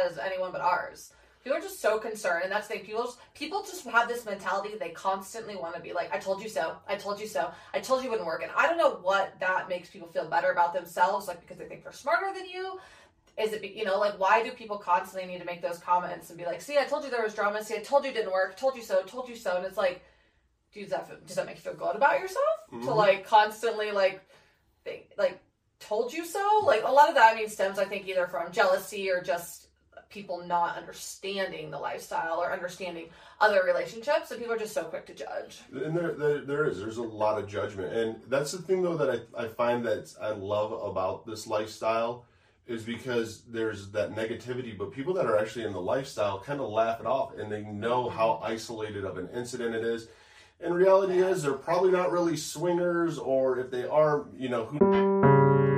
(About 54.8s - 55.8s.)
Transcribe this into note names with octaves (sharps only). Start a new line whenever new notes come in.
G3
C#3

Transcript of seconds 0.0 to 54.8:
Is anyone but ours? People are just so concerned, and that's the thing. People just, people just have this mentality. They constantly want to be like, "I told you so. I told you so. I told you it wouldn't work." And I don't know what that makes people feel better about themselves, like because they think they're smarter than you. Is it, be- you know, like why do people constantly need to make those comments and be like, "See, I told you there was drama. See, I told you it didn't work. Told you so. Told you so." And it's like, dude, does that does that make you feel good about yourself to Mhm. like constantly like think, like told you so like a lot of that i mean stems i think either from jealousy or just people not understanding the lifestyle or understanding other relationships and people are just so quick to judge And there, there, there is. There's a lot of judgment, and that's the thing, though, that I, I find that I love about this lifestyle is because there's that negativity, but people that are actually in the lifestyle kind of laugh it off, and they know how mm-hmm. isolated of an incident it is. And reality is, they're probably not really swingers, or if they are, you know, who